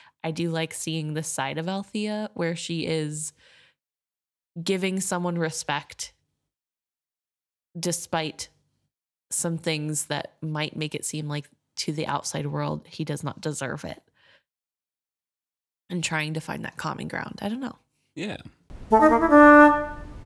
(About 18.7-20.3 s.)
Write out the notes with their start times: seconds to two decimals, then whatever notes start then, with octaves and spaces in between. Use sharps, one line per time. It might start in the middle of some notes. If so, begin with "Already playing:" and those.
18.91 A3
19.00 D#4
19.10 A#3
19.20 E4
19.30 D4